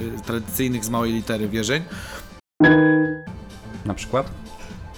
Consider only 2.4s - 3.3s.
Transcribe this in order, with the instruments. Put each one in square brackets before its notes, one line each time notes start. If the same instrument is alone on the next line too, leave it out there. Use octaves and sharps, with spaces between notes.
[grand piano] D#3 B4 G#6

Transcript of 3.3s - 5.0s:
Na przykład?